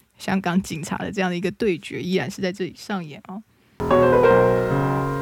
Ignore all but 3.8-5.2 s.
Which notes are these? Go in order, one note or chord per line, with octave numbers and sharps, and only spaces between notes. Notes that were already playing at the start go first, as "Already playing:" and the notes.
Already playing: E1
B2 C#5
C5
B4
A#4 C5
B1
C#3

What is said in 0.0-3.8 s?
香港警察的这样的一个对决，依然是在这里上演哦。